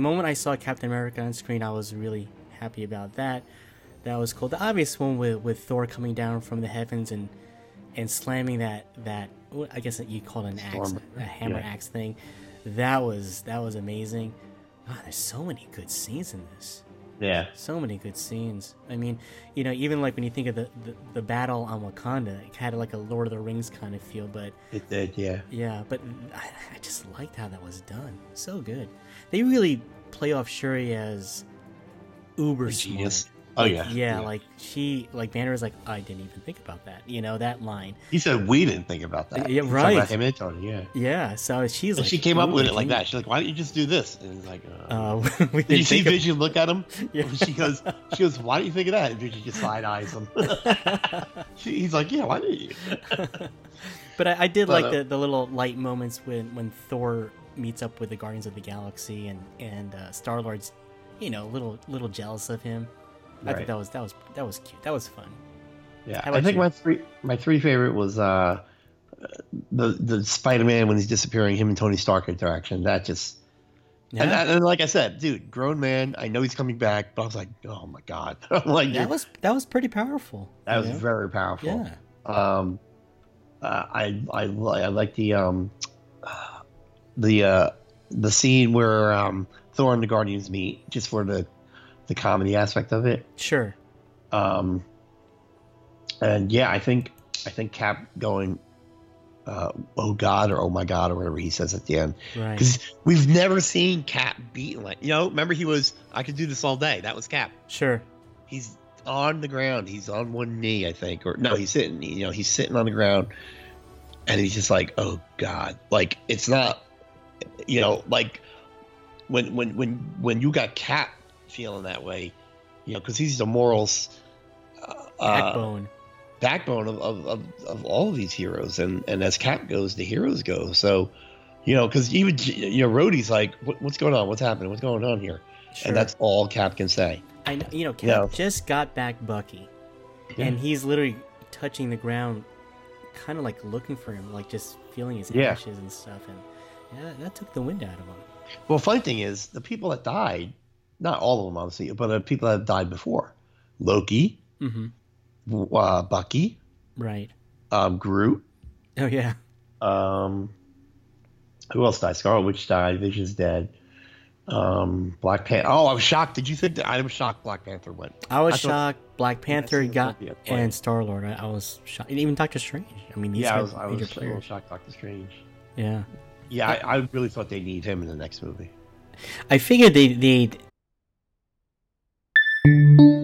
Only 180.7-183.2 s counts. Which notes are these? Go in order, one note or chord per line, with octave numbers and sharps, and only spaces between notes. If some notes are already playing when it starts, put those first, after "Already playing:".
A6
D3
D4